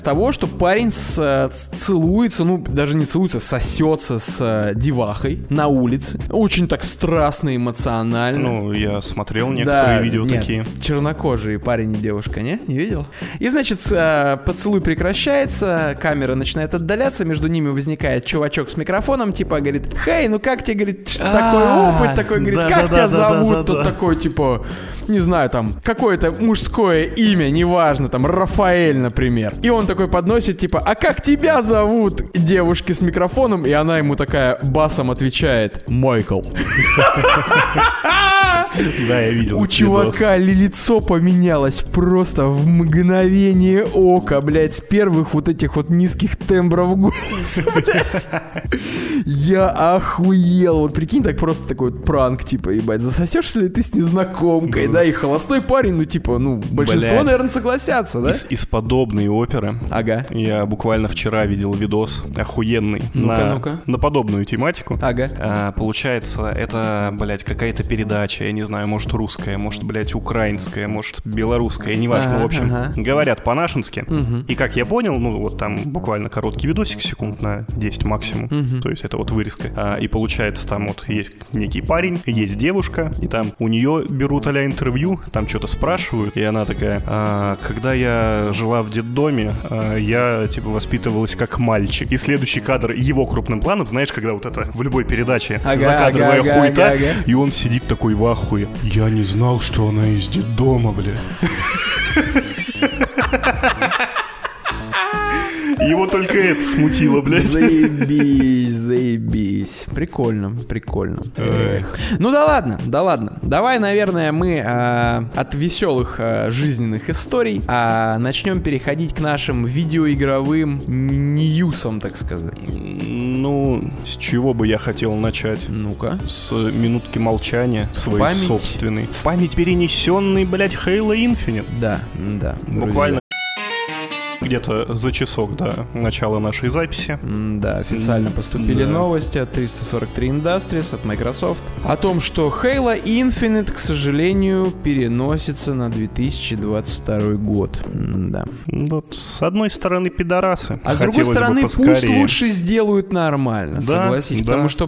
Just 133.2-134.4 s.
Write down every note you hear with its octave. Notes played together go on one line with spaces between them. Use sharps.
F#5
G#3
A#4
D#3
D4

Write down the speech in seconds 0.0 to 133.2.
того, что парень с, э, целуется, ну даже не целуется, сосется с э, девахой на улице. Очень так страстно, эмоционально. Ну, я смотрел некоторые видео нет, такие. Чернокожие парень и девушка, не? Не видел? И, значит, э, поцелуй прекращается, камера начинает отдаляться, между ними возникает чувачок с микрофоном, типа, говорит, «Хей, ну как тебе, говорит, что такой А, опыт?» Такой, говорит, «Как тебя зовут?» Тот такой, типа, не знаю, там, какое-то мужское имя, неважно, там, Рафаэль, например. И он такой подносит, типа, «А как тебя зовут?» Девушке с микрофоном, и она ему такая басом отвечает, «Майкл». Да, я видел. У чувака ли лицо поменялось просто в мгновение ока, блядь, с первых вот этих вот низких тембров голоса, блядь. Я охуел. Вот прикинь, так просто такой вот пранк, типа, ебать, засосешься ли ты с незнакомкой, да, и холостой парень, ну, типа, ну, большинство, наверное, согласятся, да? Из, подобной оперы Ага. я буквально вчера видел видос охуенный на, на подобную тематику. Ага. А, получается, это, блядь, какая-то передача, я не знаю, может русская, может, блядь, украинская, может, белорусская, неважно, Ага, в общем, ага. говорят по-нашенски. Мгм. И как я понял, ну вот там буквально короткий видосик, секунд на 10 максимум, Мгм. то есть это вот вырезка. А, и получается там вот есть некий парень, есть девушка, и там у нее берут а интервью, там что-то спрашивают, и она такая, «А, когда я жила в детдоме, а, я типа воспитывалась как мальчик. И следующий кадр его крупным планом, знаешь, когда вот это в любой передаче Ага, закадровая ага, хуета, ага, ага. и он сидит такой в ахуе. Я не знал, что она из детдома, бля. Его только это смутило, блядь. Заебись, заебись. Прикольно, прикольно. Эх. Ну да ладно, да ладно. Давай, наверное, мы а, от веселых а, жизненных историй а, начнем переходить к нашим видеоигровым ньюсам, так сказать. Ну, с чего бы я хотел начать? Ну-ка. С минутки молчания своей память? собственной. В память перенесенный, блядь, Halo Infinite. Да, да. Буквально